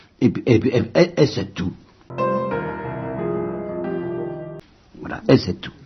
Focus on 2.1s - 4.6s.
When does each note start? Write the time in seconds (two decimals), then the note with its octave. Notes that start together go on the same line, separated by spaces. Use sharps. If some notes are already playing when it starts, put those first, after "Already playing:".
Already playing: F1
2.18 G3 C5
2.35 G3
2.51 D#2 A#4
2.69 D#2
2.84 C2
3.02 C2
3.18 F3 G#4
3.35 G2
3.52 G#3
3.69 F2
3.84 F3 G4
4.02 C2
4.17 D#3